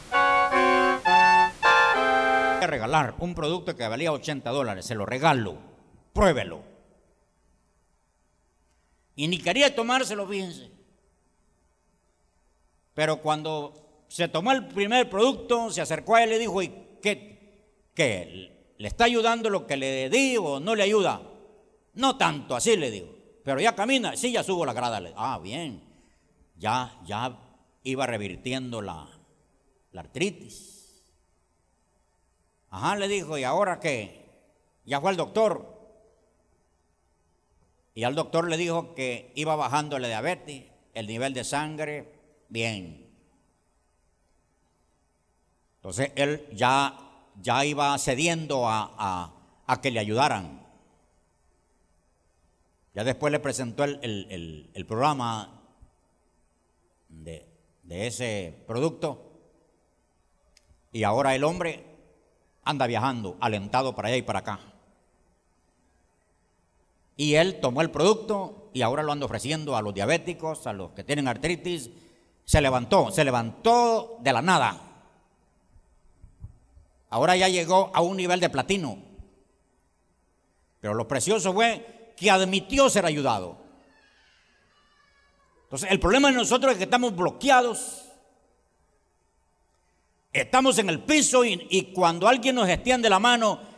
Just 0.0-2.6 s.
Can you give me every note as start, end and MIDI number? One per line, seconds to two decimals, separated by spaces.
0.12 0.44 61
0.12 0.44 71
0.12 0.44 73
0.12 0.44 78
0.52 0.91 60
0.52 0.91 66
0.52 0.91 73
1.06 1.43 54
1.06 1.43 81
1.63 1.91 70
1.63 1.91 72
1.63 1.91 74
1.63 1.91 77
1.63 1.91 80
1.63 1.91 81
1.94 2.59 60
1.94 2.59 68
1.94 2.59 69
1.94 2.59 76
1.94 2.59 79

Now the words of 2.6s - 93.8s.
a regalar. Un producto que valía 80 dólares, se lo regalo, pruébelo. Y ni quería tomárselo, fíjense. Pero cuando se tomó el primer producto, se acercó a él y le dijo, ¿y qué? ¿Qué? ¿Le está ayudando lo que le di o no le ayuda? No tanto, así le digo. Pero ya camina, sí, ya subo la grada. Ah, bien. Ya, ya iba revirtiendo la, la artritis. Ajá, le dijo, ¿y ahora qué? Ya fue al doctor. Y al doctor le dijo que iba bajando la diabetes, el nivel de sangre, bien. Entonces él ya, ya iba cediendo a, a, que le ayudaran. Ya después le presentó el, el, programa de, de ese producto. Y ahora el hombre anda viajando, alentado para allá y para acá. Y él tomó el producto y ahora lo anda ofreciendo a los diabéticos, a los que tienen artritis. Se levantó, se levantó de la nada. Ahora ya llegó a un nivel de platino. Pero lo precioso fue que admitió ser ayudado. Entonces, el problema de nosotros es que estamos bloqueados. Estamos en el piso y, cuando alguien nos extiende la mano